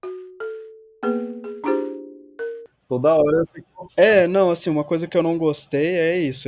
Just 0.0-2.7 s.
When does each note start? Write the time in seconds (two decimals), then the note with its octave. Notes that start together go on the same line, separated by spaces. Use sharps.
0.03 F#4
0.40 A4
1.03 A#3 B3 G#4 B4
1.44 G#4
1.64 D4 E4 F4 G4 G#4 C5
2.39 A#4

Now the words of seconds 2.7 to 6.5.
toda hora É, não, assim, uma coisa que eu não gostei é isso.